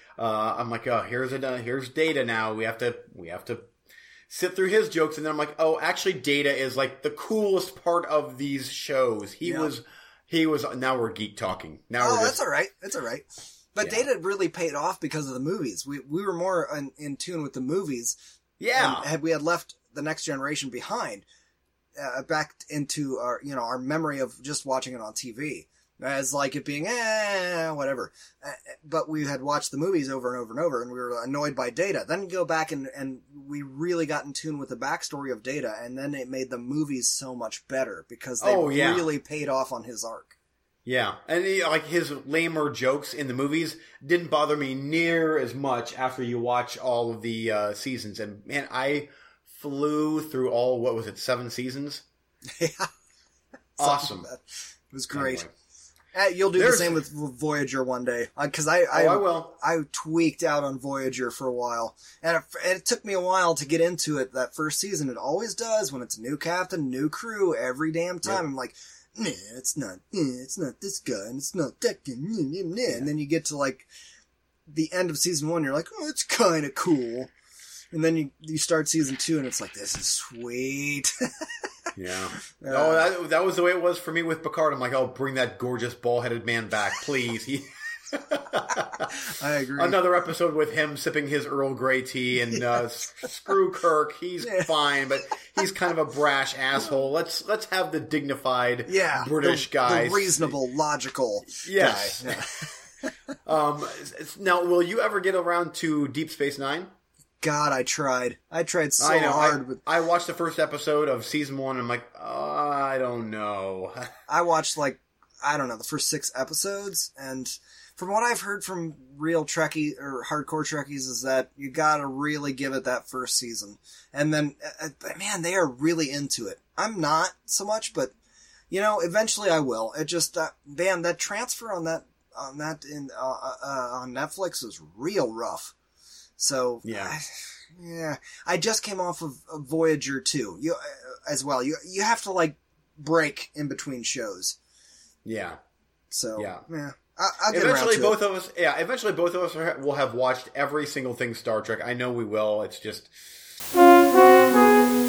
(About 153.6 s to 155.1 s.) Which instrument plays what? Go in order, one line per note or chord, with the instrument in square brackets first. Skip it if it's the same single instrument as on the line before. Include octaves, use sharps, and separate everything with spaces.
[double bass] C#4 [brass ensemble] F4
[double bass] C4 [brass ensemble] F#4
[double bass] B3 [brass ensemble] G#4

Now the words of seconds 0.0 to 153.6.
Uh, I'm like, oh, here's a here's Data now. We have to we have to sit through his jokes, and then I'm like, oh, actually, Data is like the coolest part of these shows. He Yeah. was he was. Now we're geek talking. Now Oh, we're that's all right. That's all right. But Yeah. Data really paid off because of the movies. We we were more in, in tune with the movies. Yeah. And had we had left the next generation behind, uh, back into our you know our memory of just watching it on TV as like it being eh whatever. Uh, but we had watched the movies over and over and over, and we were annoyed by Data. Then you go back and and we really got in tune with the backstory of Data, and then it made the movies so much better because they Oh, yeah. really paid off on his arc. Yeah, and he, like his lamer jokes in the movies didn't bother me near as much after you watch all of the uh, seasons. And man, I flew through all what was it, seven seasons? yeah. Awesome. It was great. Anyway. Uh, you'll do There's- the same with Voyager one day, because I I, Oh, I will. I tweaked out on Voyager for a while, and it, and it took me a while to get into it. That first season, it always does when it's new captain, new crew every damn time. Yep. I'm like, nah, it's not, nah, it's not this guy, and it's not that guy, nah, nah, nah. and then you get to like the end of season one, you're like, oh, it's kind of cool. And then you, you start season two and it's like, this is sweet. Yeah. oh, that, that was the way it was for me with Picard. I'm like, oh, bring that gorgeous ball-headed man back, please. He, I agree. another episode with him sipping his Earl Grey tea and uh, screw Kirk. He's Yeah. fine, but he's kind of a brash asshole. Let's let's have the dignified yeah. British the, guy. The reasonable, logical Yes. guy. Yeah. Um, now, will you ever get around to Deep Space Nine? God, I tried. I tried so I know. hard I, with, I watched the first episode of season one. And I'm like, oh, I don't know. I watched like, I don't know, the first six episodes and from what I've heard from real Trekkie or hardcore Trekkies is that you gotta really give it that first season. And then, uh, but man, they are really into it. I'm not so much, but you know, eventually I will. It just, uh, man, that transfer on that, on that in, uh, uh, uh, on Netflix is real rough. So, Yeah. yeah, I just came off of, of Voyager 2, you, uh, as well. You, you have to like break in between shows. yeah. So, Yeah. yeah. I, I'll get Eventually, both of us, yeah, eventually both of us are, will have watched every single thing Star Trek. I know we will. It's just.